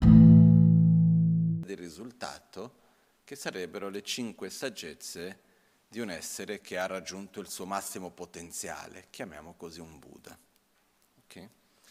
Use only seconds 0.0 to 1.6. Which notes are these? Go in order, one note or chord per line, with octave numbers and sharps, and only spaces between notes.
A2 E3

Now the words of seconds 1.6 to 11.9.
del risultato, che sarebbero le cinque saggezze di un essere che ha raggiunto il suo massimo potenziale, chiamiamo così un Buddha. Okay?